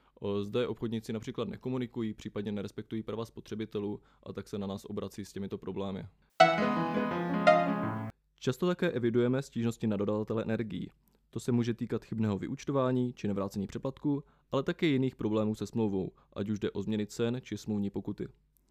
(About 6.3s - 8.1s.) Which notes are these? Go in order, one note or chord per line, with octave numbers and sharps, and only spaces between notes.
E3 E5 F#5
G#3 B3
E3
G#3 B3
F3
G#3 C#4
F3 D#5 F5
G#3 C#4
A2